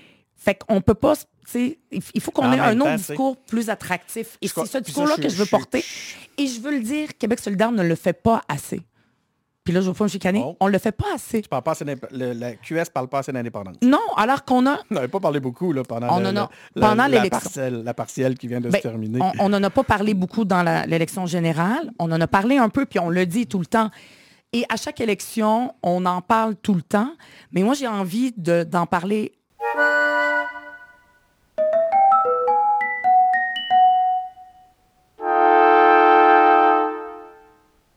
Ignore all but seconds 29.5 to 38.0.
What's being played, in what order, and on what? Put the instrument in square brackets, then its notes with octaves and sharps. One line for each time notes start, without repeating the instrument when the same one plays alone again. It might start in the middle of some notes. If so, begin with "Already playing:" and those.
[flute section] A#4 D5 G#5
D4 F5 B5 F#6
[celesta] D#5
E5
G5
E6
B4
G#5
B6
F#5
A#6
F#7
F#5
[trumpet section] D#4 F4 A4 G5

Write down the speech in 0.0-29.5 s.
Fait qu'on peut pas, il faut qu'on ait un autre discours plus attractif. Et c'est ce discours-là que je veux porter. Et je veux le dire, Québec solidaire ne le fait pas assez. Puis là, je veux pas me chicaner. Oh. On le fait pas assez. Tu parles pas assez le- la QS parle pas assez d'indépendance. Non, alors qu'on a On n'avait pas parlé beaucoup là, pendant, On le- en a- le- pendant la, l'élection. partielle, la partielle qui vient de Ben, se terminer. On n'en a pas parlé beaucoup dans l'élection générale. On en a parlé un peu, puis on le dit tout le temps. Et à chaque élection, on en parle tout le temps. Mais moi, j'ai envie de- d'en parler